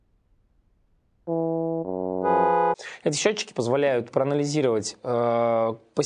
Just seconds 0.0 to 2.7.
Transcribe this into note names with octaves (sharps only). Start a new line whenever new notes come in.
E3
F#2
F3 G#4 B4